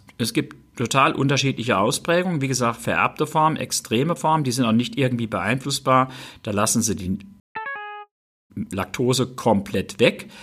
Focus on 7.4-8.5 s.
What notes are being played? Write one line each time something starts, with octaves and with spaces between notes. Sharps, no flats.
A4
C#5
G#4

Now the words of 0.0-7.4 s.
Also es, gibt, es gibt total unterschiedliche Ausprägungen. Wie gesagt, vererbte Formen, extreme Formen, die sind auch nicht irgendwie beeinflussbar. Da lassen sie die